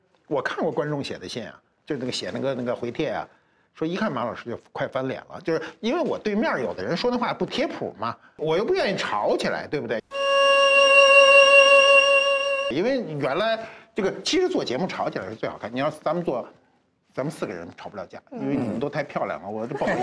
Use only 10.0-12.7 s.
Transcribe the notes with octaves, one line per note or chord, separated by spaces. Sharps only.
C#5 F7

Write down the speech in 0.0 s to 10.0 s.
我看过观众写的信啊，就那个写那个那个回帖啊，说一看马老师就快翻脸了，就是因为我对面有的人说的话不贴谱嘛，我又不愿意吵起来，对不对？